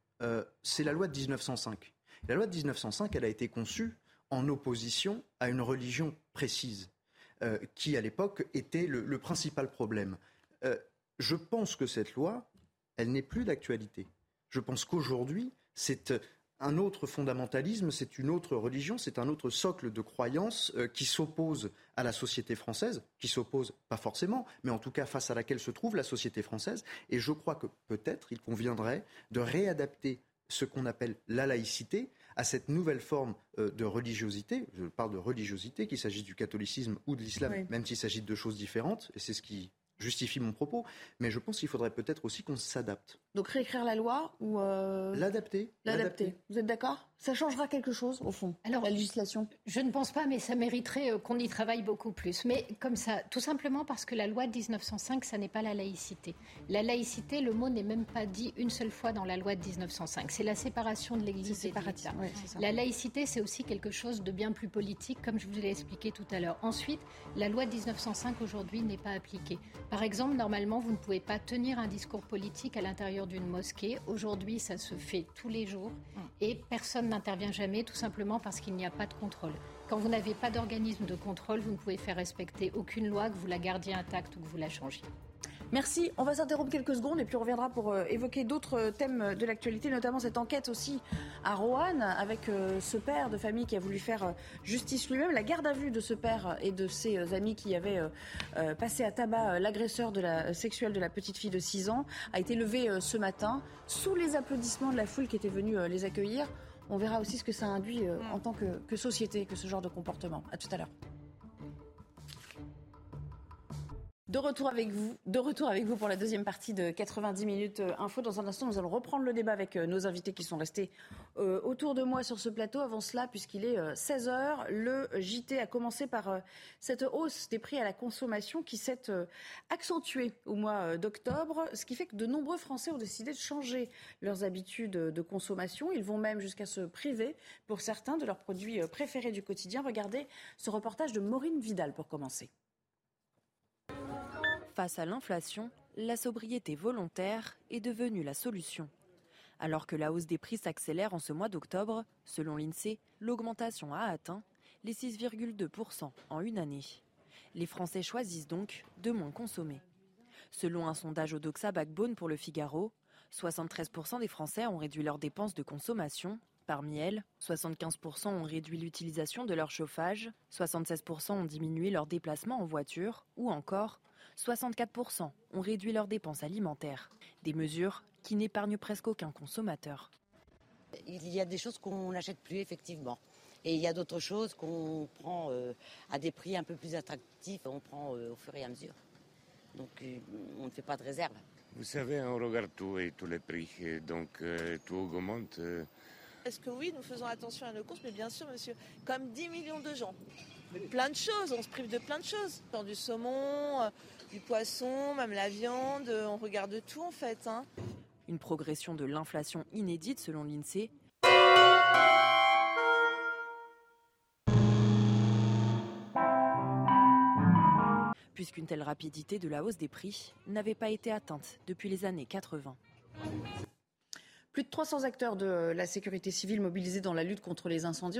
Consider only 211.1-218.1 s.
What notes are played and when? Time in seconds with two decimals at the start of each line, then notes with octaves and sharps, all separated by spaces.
211.24 F#4 B4 C5 D5 F5
211.56 F#5
211.94 E4 G5 C6 C#6
212.77 A#4
214.47 A#2 G#3
216.15 C4 E4
216.54 C3 G3
216.85 C4 B5
217.35 C#2 G#2 D3 F3
217.55 D2 B2 D#4 B5
217.75 G#3 A#3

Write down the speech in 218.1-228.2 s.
puisqu'une telle rapidité de la hausse des prix n'avait pas été atteinte depuis les années 80. Plus de 300 acteurs de la sécurité civile mobilisés dans la lutte contre les incendies